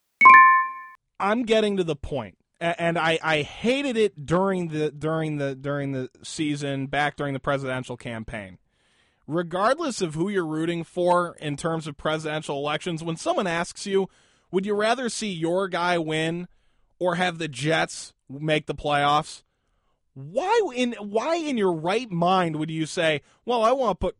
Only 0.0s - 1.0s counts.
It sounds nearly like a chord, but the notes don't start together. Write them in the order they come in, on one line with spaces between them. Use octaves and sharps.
C#7 C6 D7 A6